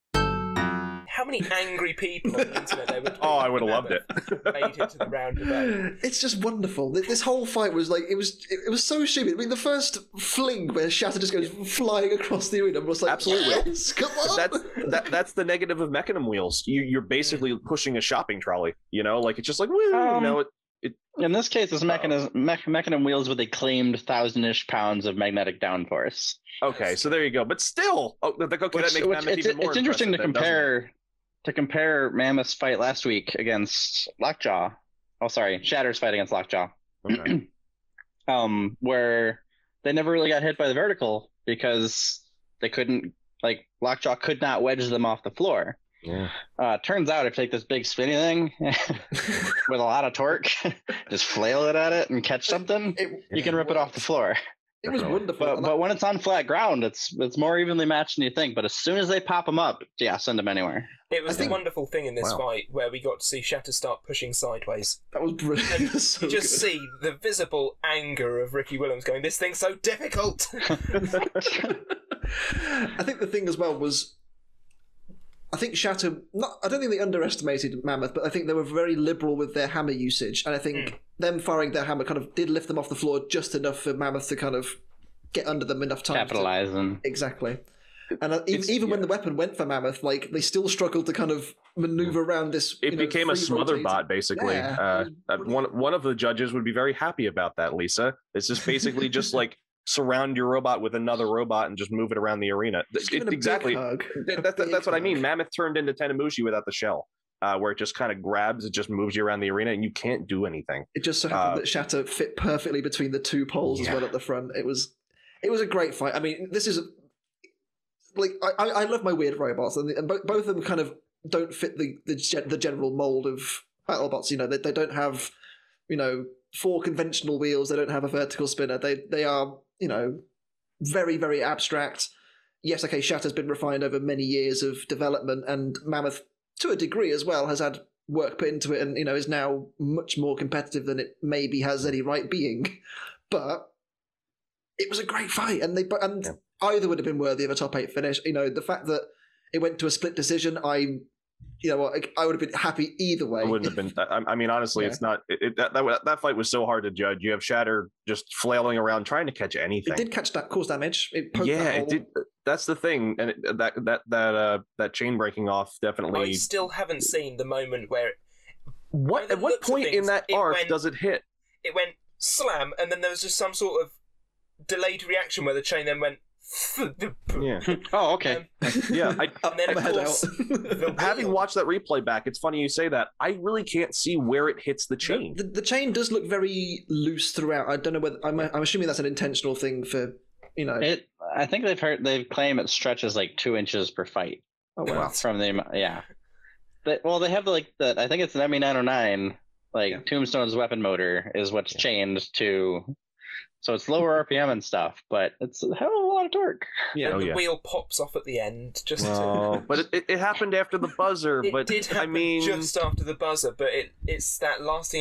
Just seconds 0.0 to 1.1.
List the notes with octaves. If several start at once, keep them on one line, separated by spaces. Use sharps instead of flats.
G1 F#3 A4 G6
F2 A#6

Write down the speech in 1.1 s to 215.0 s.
How many angry people on the internet there would be? Oh, I would have loved it. Made it to the round of eight. it's just wonderful. Th- This whole fight was like it was. It, it was so stupid. I mean, the first fling where Shatter just goes flying across the arena was like, Absolutely. yes, come on. that's that, that's the negative of mechanism wheels. You, you're basically pushing a shopping trolley. You know, like it's just like woo. you Um, know, it, In this case, it's mechanism mech, mechanism wheels with a claimed thousand-ish pounds of magnetic downforce. okay. So there you go. But still, oh, okay, Which- that makes which- Mammoth it's, even more it's interesting to then, compare to compare Mammoth's fight last week against Lockjaw. Oh, sorry, Shatter's fight against Lockjaw. Okay. um, where they never really got hit by the vertical because they couldn't, like, Lockjaw could not wedge them off the floor. Yeah. Uh, turns out if you take this big spinny thing with a lot of torque, just flail it at it and catch something, It, you can rip it off the floor. it was Definitely. wonderful. But but when it's on flat ground, it's it's more evenly matched than you think. But as soon as they pop them up, yeah, send them anywhere. It was I think- wonderful thing in this Wow. fight where we got to see Shatter start pushing sideways. that was brilliant. It was so you just good. see the visible anger of Ricky Williams going, This thing's so difficult! I think the thing as well was, I think Shatter. Not, I don't think they underestimated Mammoth, but I think they were very liberal with their hammer usage, and I think Hmm. them firing their hammer kind of did lift them off the floor just enough for Mammoth to kind of get under them enough time. to- Capitalize and exactly. And uh, even, It's- even when the weapon went for Mammoth, like they still struggled to kind of maneuver around this. It you know, became a free smother rotating- bot, basically. Yeah, uh, it uh, was one one of the judges would be very happy about that. Lisa, it's just basically just like surround your robot with another robot and just move it around the arena. It- give it a big exactly. That- that- that's what I mean. Mammoth turned into Tentomushi without the shell, uh, where it just kind of grabs, it just moves you around the arena, and you can't do anything. It just so happened Uh, that Shatter fit perfectly between the two poles as well at the front. It was, it was a great fight. I mean, this is like I, I love my weird robots, and, the, and bo- both of them kind of don't fit the the, the general mold of BattleBots. You know, they, they don't have you know four conventional wheels. They don't have a vertical spinner. They they are you know very very abstract. Yes, okay, Shatter's been refined over many years of development, and Mammoth to a degree as well has had work put into it and you know is now much more competitive than it maybe has any right being but it was a great fight and they and Yeah. either would have been worthy of a top 8 finish you know the fact that it went to a split decision i you know what I, I would have been happy either way I wouldn't have been. I, I mean, honestly, Yeah. it's not. It, it, that, that that fight was so hard to judge. You have Shatter just flailing around trying to catch anything. it did catch that cause damage it poked yeah, that it did. That's the thing, and it, that that that uh that chain breaking off definitely. I still haven't seen the moment where it, What at what looks of point in that arc went- does it hit? it went slam, and then there was just some sort of delayed reaction where the chain then went. Yeah, oh, okay. Um, yeah. I, And then, my of course, the having watched that replay back, it's funny you say that. I really can't see where it hits the chain. the, the chain does look very loose throughout i don't know whether i'm, I'm assuming that's an intentional thing for you know It. I think they've heard they've claimed it stretches like two inches per fight oh, wow. from the yeah. They, well, they have like the I think it's an ME nine hundred nine. Like Yeah. Tombstone's weapon motor is what's chained to, so it's lower RPM and stuff, but it's a hell of a lot of torque. yeah and Oh, the yeah. wheel pops off at the end. Just Well, to, but it, it, it happened after the buzzer. it but did I happen mean, just after the buzzer, but it, it's that lasting